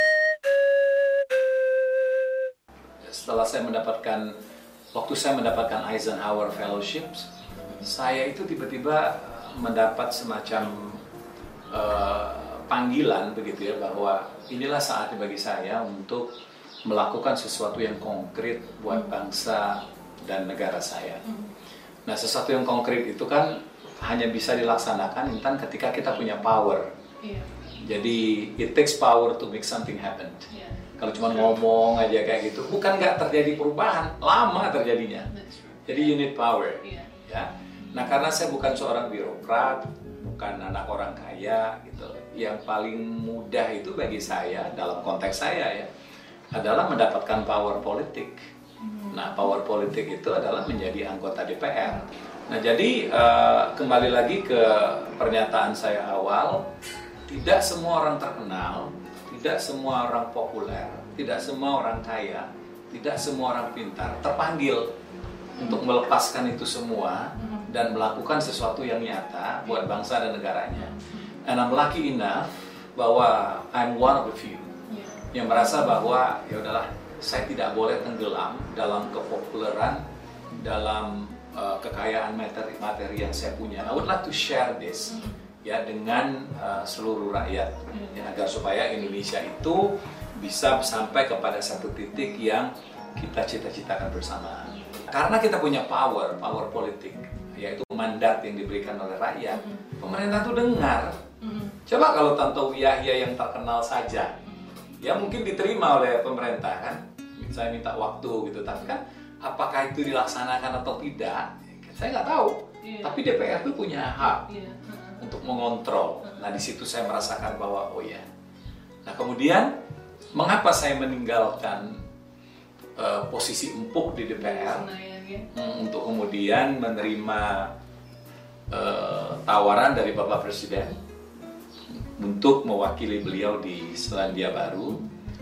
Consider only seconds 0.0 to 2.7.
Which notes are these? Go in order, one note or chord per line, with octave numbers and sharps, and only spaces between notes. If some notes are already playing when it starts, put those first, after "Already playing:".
Already playing: D#5
C#5
C5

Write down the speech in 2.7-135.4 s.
setelah saya mendapatkan waktu saya mendapatkan Eisenhower Fellowships, saya itu tiba-tiba mendapat semacam eh, panggilan begitu ya bahwa inilah saatnya bagi saya untuk melakukan sesuatu yang konkret buat bangsa dan negara saya. Nah, sesuatu yang konkret itu kan hanya bisa dilaksanakan Intan ketika kita punya power. Iya. Jadi it takes power to make something happen. Iya. Kalau cuma ngomong aja kayak gitu, bukan nggak terjadi perubahan, lama terjadinya. Jadi you need power. Iya. Ya. Nah karena saya bukan seorang birokrat, bukan anak orang kaya gitu. Yang paling mudah itu bagi saya dalam konteks saya ya adalah mendapatkan power politik. Nah power politik itu adalah menjadi anggota DPR. Nah jadi eh, kembali lagi ke pernyataan saya awal, tidak semua orang terkenal, tidak semua orang populer, tidak semua orang kaya, tidak semua orang pintar terpanggil untuk melepaskan itu semua dan melakukan sesuatu yang nyata buat bangsa dan negaranya. And I'm lucky enough bahwa I'm one of the few Iya. yang merasa bahwa ya udahlah saya tidak boleh tenggelam dalam kepopuleran, dalam uh, kekayaan materi, materi yang saya punya. I would like to share this ya dengan uh, seluruh rakyat ya, agar supaya Indonesia itu bisa sampai kepada satu titik yang kita cita-citakan bersama. Karena kita punya power, power politik, yaitu mandat yang diberikan oleh rakyat. Pemerintah tuh dengar. Mm. Coba kalau Tanto Yahya yang terkenal saja, ya mungkin diterima oleh pemerintah kan. Saya minta waktu gitu, tapi kan apakah itu dilaksanakan atau tidak, saya nggak tahu. Iya. Tapi DPR itu punya hak Iya. Untuk mengontrol. Nah di situ saya merasakan bahwa oh ya. Nah kemudian mengapa saya meninggalkan uh, posisi empuk di DPR Senayan, ya. mm, untuk kemudian menerima uh, tawaran dari Bapak Presiden untuk mewakili beliau di Selandia Baru